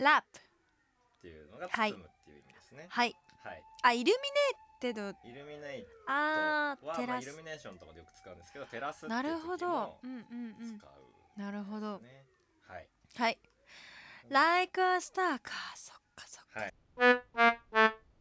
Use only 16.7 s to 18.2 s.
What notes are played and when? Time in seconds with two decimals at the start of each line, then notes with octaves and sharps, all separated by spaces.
16.99 B3
17.37 A#3
17.75 A3